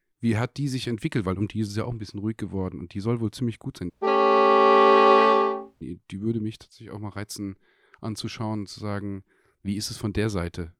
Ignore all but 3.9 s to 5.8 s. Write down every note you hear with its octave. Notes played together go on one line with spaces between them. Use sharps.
A3 C#4 G4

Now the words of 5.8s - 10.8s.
Die, die würde mich tatsächlich auch mal reizen, anzuschauen und zu sagen, wie ist es von der Seite?